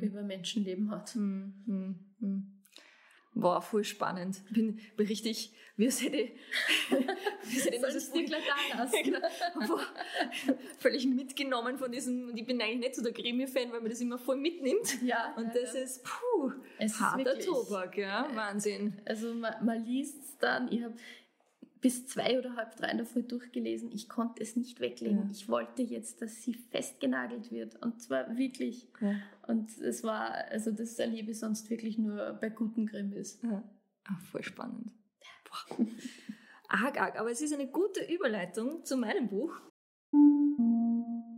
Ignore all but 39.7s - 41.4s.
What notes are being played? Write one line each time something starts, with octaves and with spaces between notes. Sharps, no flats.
D4
A#3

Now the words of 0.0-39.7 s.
über Menschenleben hat. Mhm. Mhm. War voll spannend. Bin, bin richtig, wie es hätte, wie es hätte das dir gleich da lassen. Völlig mitgenommen von diesem, ich bin eigentlich nicht so der Gremio-Fan, weil man das immer voll mitnimmt. Ja. Und ja, das ja. ist, puh, es harter ist wirklich, Tobak, ja, Wahnsinn. Also man, man liest dann, ich habe bis zwei oder halb drei in der Früh durchgelesen. Ich konnte es nicht weglegen. Ja. Ich wollte jetzt, dass sie festgenagelt wird. Und zwar wirklich. Ja. Und es war, also das erlebe ich sonst wirklich nur bei guten Krimis. Ja. Ah, voll spannend. Boah. Arg, arg. Aber es ist eine gute Überleitung zu meinem Buch,